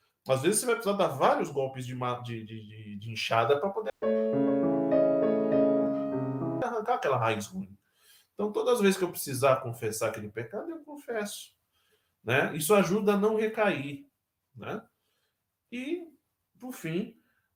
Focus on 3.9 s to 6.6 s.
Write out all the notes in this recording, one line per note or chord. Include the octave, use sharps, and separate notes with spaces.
A3 C#5
C#3
C#5
E3
C#4 D#5
A3 C#5
C#3 D#5
G#3
C3
E3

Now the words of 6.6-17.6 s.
arrancar aquela raiz ruim. Então, todas as vezes que eu precisar confessar aquele pecado, eu confesso. Né? Isso ajuda a não recair. Né? E, por fim,